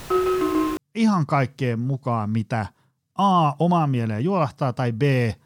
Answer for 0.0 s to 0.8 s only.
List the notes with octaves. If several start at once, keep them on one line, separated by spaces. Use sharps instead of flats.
F#4
F#4
D#4
D#4